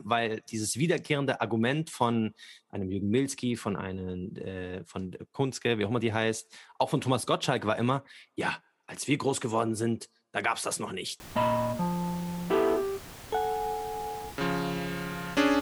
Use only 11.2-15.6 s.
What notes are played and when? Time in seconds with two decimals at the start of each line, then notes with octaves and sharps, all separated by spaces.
11.35 A#2 A#3 D#5 B5
11.79 F3
12.50 B3 E4 G4 A4
12.76 G4
13.32 A4 F#5 G#5
14.38 C#3 F3
15.37 C#4 D4 G#4